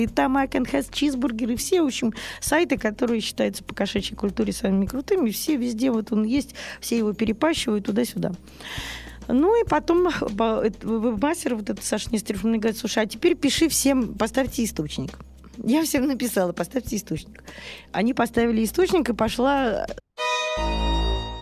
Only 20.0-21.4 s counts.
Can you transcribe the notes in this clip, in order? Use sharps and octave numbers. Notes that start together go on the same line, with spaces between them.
B4 D#5
A1 A#5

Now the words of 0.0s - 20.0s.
И там cheeseburger, и все, в общем, сайты, которые считаются по кошачьей культуре самыми крутыми, все везде вот он есть, все его перепащивают туда-сюда. Ну и потом вебмастер, вот этот Саша Нестеров, мне говорит, слушай, а теперь пиши всем, поставьте источник. Я всем написала, поставьте источник. Они поставили источник, и пошла